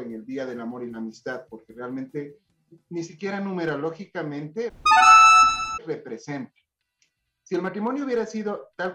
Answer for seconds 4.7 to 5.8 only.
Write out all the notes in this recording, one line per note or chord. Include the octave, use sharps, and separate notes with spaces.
D#6
A5
F#5
E6